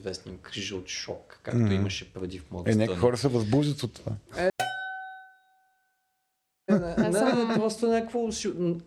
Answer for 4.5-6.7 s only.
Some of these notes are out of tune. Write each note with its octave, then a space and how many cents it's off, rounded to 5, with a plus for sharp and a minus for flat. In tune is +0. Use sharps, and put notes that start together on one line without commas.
F#5 +40